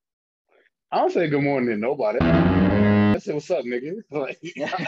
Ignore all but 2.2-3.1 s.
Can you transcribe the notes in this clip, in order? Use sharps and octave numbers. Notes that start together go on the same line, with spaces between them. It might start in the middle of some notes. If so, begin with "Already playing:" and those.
E2
F2
F#2
G2
G#2